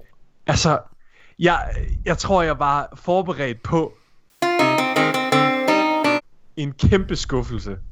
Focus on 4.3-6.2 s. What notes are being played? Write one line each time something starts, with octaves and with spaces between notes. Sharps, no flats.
F4
C3 D#4
C4
D#3 G#3 C4
C4
D3 C4
G3 D#4
B2 D4